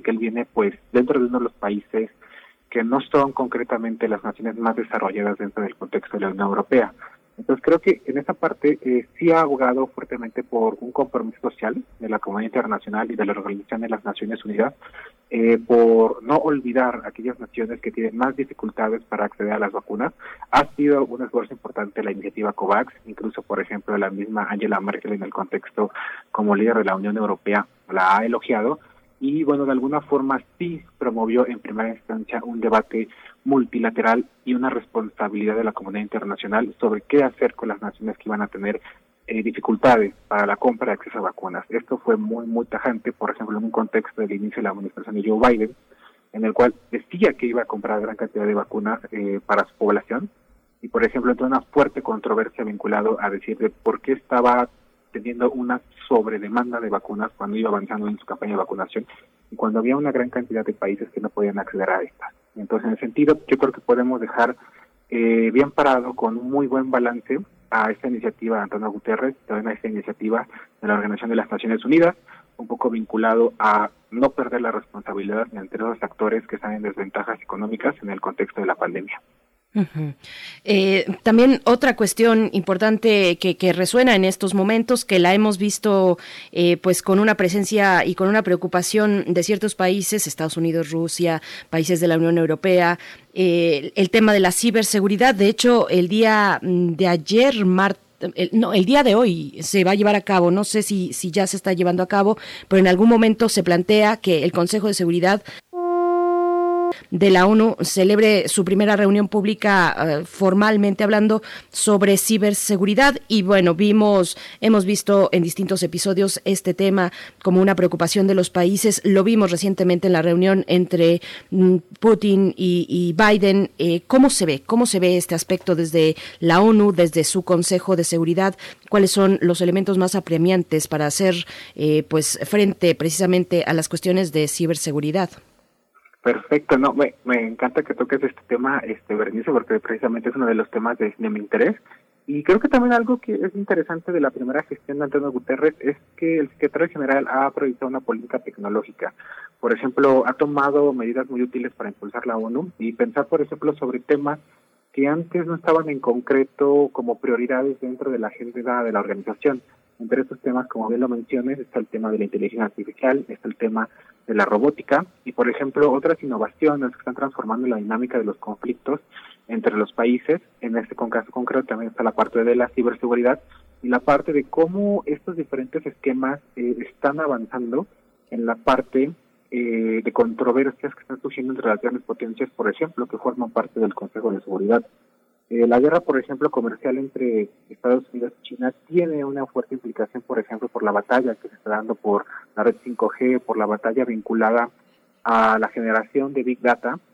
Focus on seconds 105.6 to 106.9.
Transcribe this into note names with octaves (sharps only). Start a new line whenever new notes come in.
F4